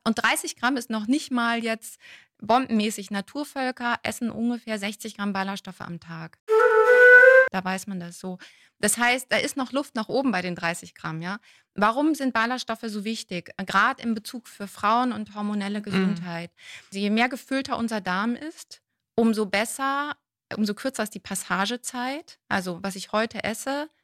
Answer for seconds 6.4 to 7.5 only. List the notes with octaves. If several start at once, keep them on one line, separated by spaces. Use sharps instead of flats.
A4
B4
A4
B4
C5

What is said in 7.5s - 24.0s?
Da weiß man das so. Das heißt, da ist noch Luft nach oben bei den 30 Gramm, ja. Warum sind Ballaststoffe so wichtig? Gerade in Bezug für Frauen und hormonelle Gesundheit. Mhm. Je mehr gefüllter unser Darm ist, umso besser, umso kürzer ist die Passagezeit. Also, was ich heute esse,